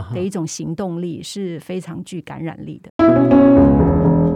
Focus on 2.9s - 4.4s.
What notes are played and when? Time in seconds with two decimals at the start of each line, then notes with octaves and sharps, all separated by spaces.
2.99 E4
3.07 B2
3.16 C#4
3.31 B2 C#4
3.56 C#2
3.79 E1
4.04 E1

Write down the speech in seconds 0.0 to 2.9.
的一种行动力是非常具感染力的。